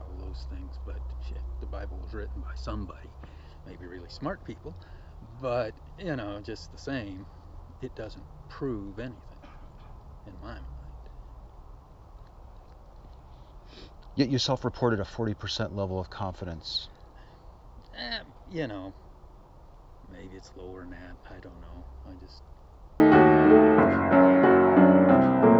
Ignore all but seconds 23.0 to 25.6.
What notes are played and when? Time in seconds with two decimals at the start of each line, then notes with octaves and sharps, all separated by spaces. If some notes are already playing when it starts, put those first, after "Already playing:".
Already playing: D#2 D#3 A3 D#4 G4
23.12 D#2 F#4
23.45 D#3 A3
23.78 F#1
24.11 F#2 F#3
24.43 F#1 F#4
24.76 F#2 F#3 D4
25.09 C2 C4
25.42 A#2 F#3 A3 A#3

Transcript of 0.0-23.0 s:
all those things, but shit, the Bible was written by somebody, maybe really smart people, but, you know, just the same, it doesn't prove anything in my mind. Yet you self reported a 40% level of confidence. Eh, you know, maybe it's lower than that, I don't know. I just